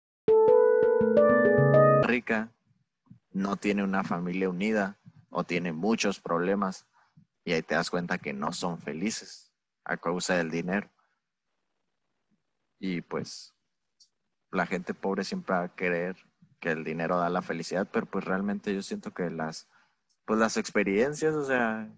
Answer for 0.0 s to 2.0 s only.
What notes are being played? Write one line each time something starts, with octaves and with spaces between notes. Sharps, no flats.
A4
B4
A#4
A3
D5
B3
G#4
C#3
D#5